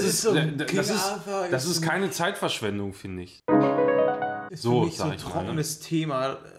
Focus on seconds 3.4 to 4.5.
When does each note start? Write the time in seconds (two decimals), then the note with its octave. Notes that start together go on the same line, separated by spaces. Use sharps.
3.48 C#3 G#3 D#4 B4
3.63 C#5
3.78 B4
3.88 C#5
3.98 D#5
4.08 F#5
4.22 F#5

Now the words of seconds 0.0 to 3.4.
ist, so- das, ist, das ist ist ein- keine Zeitverschwendung, finde ich.